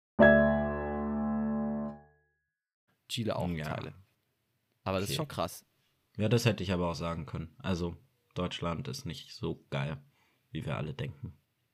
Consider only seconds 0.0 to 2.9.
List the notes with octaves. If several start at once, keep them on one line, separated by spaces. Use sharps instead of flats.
D2 D5 E5 G#6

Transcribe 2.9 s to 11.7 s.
Chile auch ja. Teile. Aber okay. das ist schon krass. Ja, das hätte ich aber auch sagen können. Also, Deutschland ist nicht so geil, wie wir alle denken,